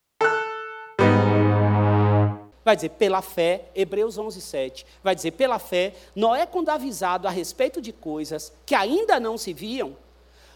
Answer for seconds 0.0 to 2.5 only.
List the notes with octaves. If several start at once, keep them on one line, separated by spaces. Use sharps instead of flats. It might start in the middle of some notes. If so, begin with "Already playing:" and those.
A4 F#6
G#2 G3 B3 D#4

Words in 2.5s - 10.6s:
Vai dizer, pela fé, Hebreus 11, 7. Vai dizer, pela fé, Noé, quando avisado a respeito de coisas que ainda não se viam,